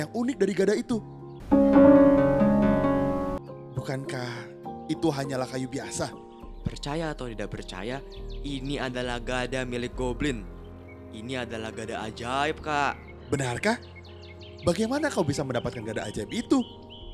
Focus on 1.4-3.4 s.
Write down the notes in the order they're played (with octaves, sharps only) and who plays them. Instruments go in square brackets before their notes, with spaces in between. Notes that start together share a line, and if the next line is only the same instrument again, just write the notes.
[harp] G#3 [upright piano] C#4
[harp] F#2 [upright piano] C#4
[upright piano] D4
[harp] C#4
C#3
G#3
F#2
C#4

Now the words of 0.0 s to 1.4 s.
yang unik dari gada itu?